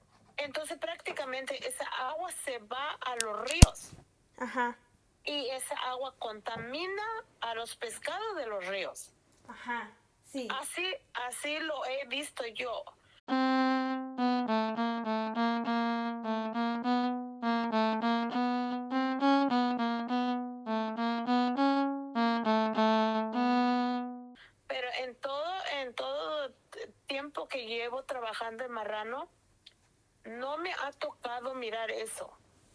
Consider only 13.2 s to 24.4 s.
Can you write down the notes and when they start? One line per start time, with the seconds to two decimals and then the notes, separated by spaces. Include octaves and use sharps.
13.29 C4
14.19 B3
14.48 A3
14.77 A#3
15.06 A3
15.36 A#3
15.66 A#3
16.25 A3
16.55 A#3
16.84 B3
17.43 A#3
17.73 A3
18.02 A#3
18.31 B3
18.91 C4
19.21 C#4
19.50 B3
19.79 A#3
20.09 B3
20.68 A3
20.98 A#3
21.27 B3
21.57 C#4
22.16 A#3
22.45 A3
22.75 A3
23.34 B3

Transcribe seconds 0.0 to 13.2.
entonces prácticamente esa agua se va a los ríos. Ajá. Y esa agua contamina a los pescados de los ríos. Ajá. Sí. Así, así lo he visto yo.